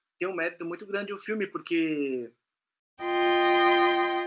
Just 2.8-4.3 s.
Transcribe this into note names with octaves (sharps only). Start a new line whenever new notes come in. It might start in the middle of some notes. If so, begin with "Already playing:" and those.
F4 D#5 G5 C6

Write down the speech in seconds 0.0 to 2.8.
tem um mérito muito grande o filme, porque